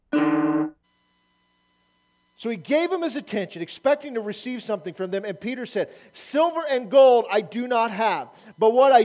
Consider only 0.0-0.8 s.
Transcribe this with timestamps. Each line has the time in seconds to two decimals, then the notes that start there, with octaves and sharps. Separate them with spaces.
0.13 D4
0.16 D3
0.18 D#3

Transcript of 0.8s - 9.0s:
So he gave him his attention, expecting to receive something from them. And Peter said, Silver and gold I do not have, but what I